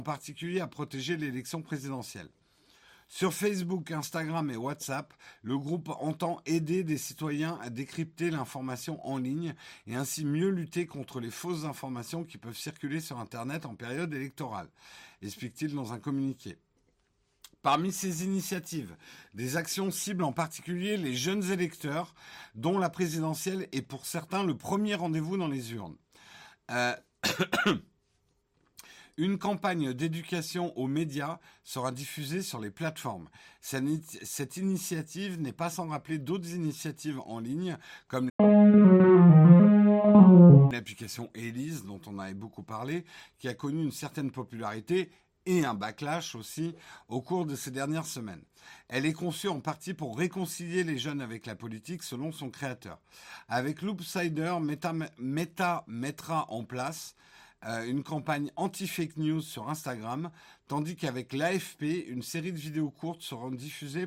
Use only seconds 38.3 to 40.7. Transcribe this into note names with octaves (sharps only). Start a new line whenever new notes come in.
G#3
G#3
F#3
F#3
F3
D#3
F3
G#3
G#3
G#3
F#3
F3
C#3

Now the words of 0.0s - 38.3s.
particulier à protéger l'élection présidentielle. Sur Facebook, Instagram et WhatsApp, le groupe entend aider des citoyens à décrypter l'information en ligne et ainsi mieux lutter contre les fausses informations qui peuvent circuler sur Internet en période électorale, explique-t-il dans un communiqué. Parmi ces initiatives, des actions ciblent en particulier les jeunes électeurs, dont la présidentielle est pour certains le premier rendez-vous dans les urnes. Euh, une campagne d'éducation aux médias sera diffusée sur les plateformes. Cette initiative n'est pas sans rappeler d'autres initiatives en ligne, comme